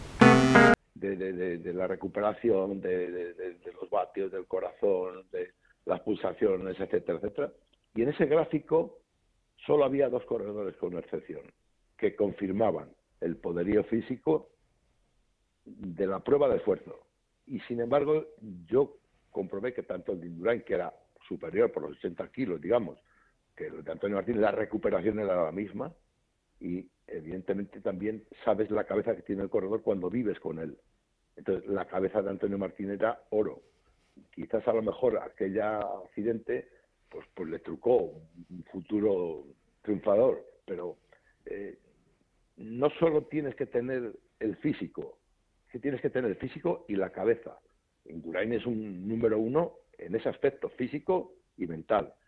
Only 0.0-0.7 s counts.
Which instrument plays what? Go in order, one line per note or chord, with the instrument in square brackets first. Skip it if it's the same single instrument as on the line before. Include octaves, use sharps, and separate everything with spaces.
[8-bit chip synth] C3 [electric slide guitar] A3 B3
[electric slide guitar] G#3 A#3